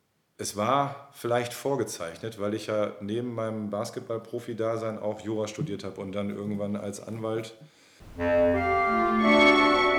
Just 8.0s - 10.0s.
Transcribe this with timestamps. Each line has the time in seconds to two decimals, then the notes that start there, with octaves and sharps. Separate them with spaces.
8.17 F2
8.54 G4 F5
8.91 A3 F4
9.22 C4 D4 F#4 E5 C#6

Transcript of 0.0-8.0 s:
es war vielleicht vorgezeichnet, weil ich ja neben meinem Basketball-Profi-Dasein auch Jura studiert habe und dann irgendwann als Anwalt